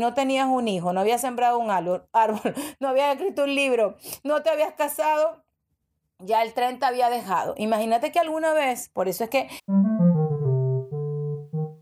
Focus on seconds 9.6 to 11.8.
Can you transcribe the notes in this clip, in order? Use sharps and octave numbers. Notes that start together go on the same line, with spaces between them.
G3
A3
F3
D#3
D3
D3
C3
D3
D#3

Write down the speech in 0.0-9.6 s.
no tenías un hijo, no habías sembrado un árbol, no habías escrito un libro, no te habías casado, ya el 30 había dejado. Imagínate que alguna vez, por eso es que